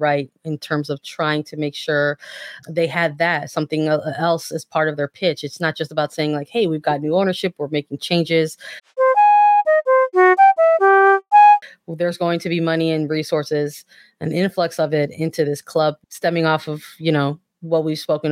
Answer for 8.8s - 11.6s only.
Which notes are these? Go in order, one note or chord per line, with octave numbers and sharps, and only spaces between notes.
C5
G#5
D#5
C5
F#4
G5
E5
G4
G#5